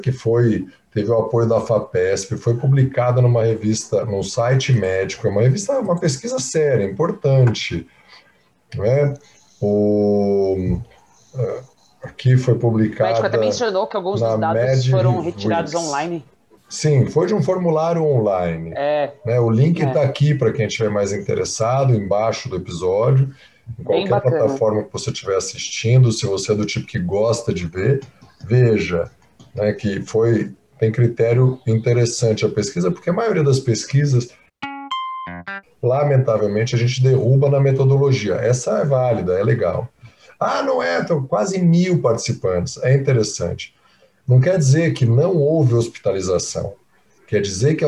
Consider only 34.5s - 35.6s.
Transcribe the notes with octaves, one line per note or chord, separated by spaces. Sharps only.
C#4
C6
F2
G3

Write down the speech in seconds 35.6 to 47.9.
lamentavelmente, a gente derruba na metodologia. Essa é válida, é legal. Ah, não é, estão quase mil participantes. É interessante. Não quer dizer que não houve hospitalização. Quer dizer que a